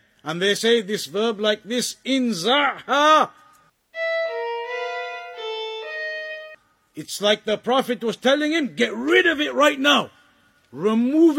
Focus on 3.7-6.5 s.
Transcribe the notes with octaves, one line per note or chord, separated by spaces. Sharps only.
E5
A#4
B4 F5
A4
D#5